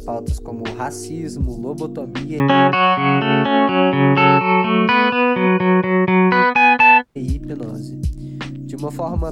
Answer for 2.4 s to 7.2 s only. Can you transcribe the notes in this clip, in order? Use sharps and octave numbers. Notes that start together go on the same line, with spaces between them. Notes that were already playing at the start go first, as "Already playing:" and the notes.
Already playing: C#3
F#3 C#4
F#3 F#4
C#3
A3
C#4
F#3
C#3
F#3 A4
F#3
A3
B3 B4
B3
F#3
F#3
F#3
F#3
B3 B4
B3 G#5
B3 A5